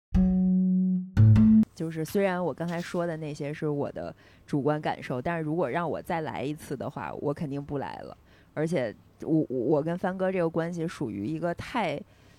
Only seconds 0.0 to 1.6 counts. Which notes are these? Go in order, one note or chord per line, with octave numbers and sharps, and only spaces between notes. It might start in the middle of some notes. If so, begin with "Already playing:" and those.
F#3
A2
A3